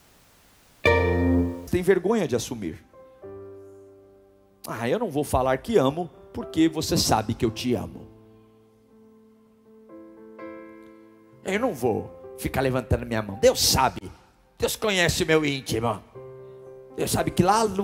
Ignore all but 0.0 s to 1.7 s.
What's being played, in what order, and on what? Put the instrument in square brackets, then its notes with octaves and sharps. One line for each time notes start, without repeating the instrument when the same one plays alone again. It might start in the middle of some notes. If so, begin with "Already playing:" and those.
[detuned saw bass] F2 [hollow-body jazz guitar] A#4 D5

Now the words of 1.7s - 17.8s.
tem vergonha de assumir. Ah, eu não vou falar que amo, porque você sabe que eu te amo. Eu não vou ficar levantando minha mão. Deus sabe. Deus conhece o meu íntimo. Deus sabe que lá no